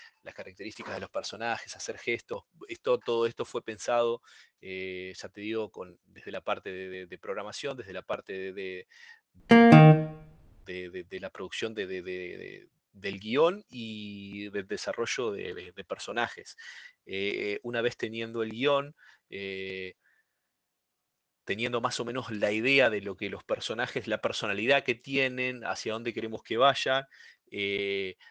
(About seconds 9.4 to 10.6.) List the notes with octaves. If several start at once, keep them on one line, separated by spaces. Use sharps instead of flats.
A#3
D#3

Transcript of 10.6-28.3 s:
la producción de, del guion y del desarrollo de, personajes. Eh, una vez teniendo el guion, eh, teniendo más o menos la idea de lo que los personajes, la personalidad que tienen, hacia dónde queremos que vayan, eh,